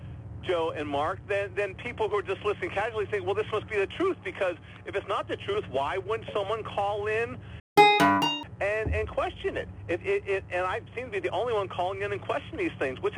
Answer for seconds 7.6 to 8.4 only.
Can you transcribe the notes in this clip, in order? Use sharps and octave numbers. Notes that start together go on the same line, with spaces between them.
G#4
G2
A#5